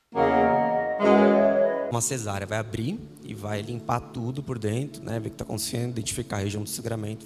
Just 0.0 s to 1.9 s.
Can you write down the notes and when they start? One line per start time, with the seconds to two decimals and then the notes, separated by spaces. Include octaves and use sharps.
0.14 E2 C#3 F#3 A#3 D#5 F#5
0.99 F#2 E3 G#3 E5
1.09 F#5
1.19 C#5 E5
1.41 C#5 E5
1.62 B4 D#5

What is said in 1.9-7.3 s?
uma cesárea, vai abrir e vai limpar tudo por dentro, né, ver o que está acontecendo, identificar a região do sangramento,